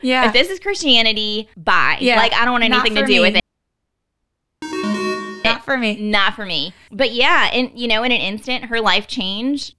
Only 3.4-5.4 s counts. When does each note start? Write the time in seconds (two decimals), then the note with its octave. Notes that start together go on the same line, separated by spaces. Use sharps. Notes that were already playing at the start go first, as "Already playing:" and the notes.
4.62 D#4
4.73 F#4
4.83 G#3
4.94 F#4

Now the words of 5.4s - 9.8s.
not for me. Not for me. But yeah, and you know, in an instant, her life changed.